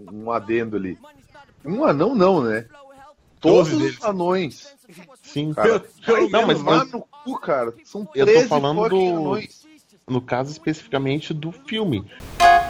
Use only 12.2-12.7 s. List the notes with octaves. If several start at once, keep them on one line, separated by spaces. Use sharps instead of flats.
F4 G#4 C#5 F#5